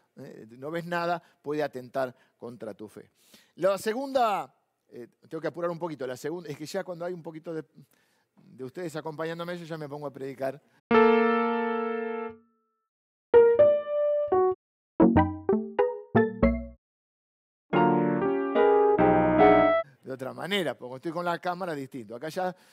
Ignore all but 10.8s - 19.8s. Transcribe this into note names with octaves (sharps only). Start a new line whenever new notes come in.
A#3 A4
A#4
D5
F#4
F#3 A#3 C#4 E4
F#2 D#4 G5 B5
A3 G4
G#4 B4 A#5
A#2 G3 A#3 A4 A6
B1 A#3 C#5 E5 C7
D3 F#3 A#3 D4 F4 A#5
C#4 G4
G#4 A#4 B4 D#5
B1 F3 D#4 G4 G#4 C5
D4 G#4 E5 F#5